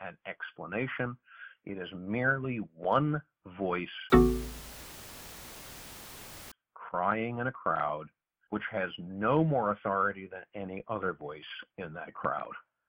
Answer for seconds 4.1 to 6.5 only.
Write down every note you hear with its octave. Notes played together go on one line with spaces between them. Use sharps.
A1 C#3 B3 F#4 A4 D6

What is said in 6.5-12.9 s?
crying in a crowd which has no more authority than any other voice in that crowd.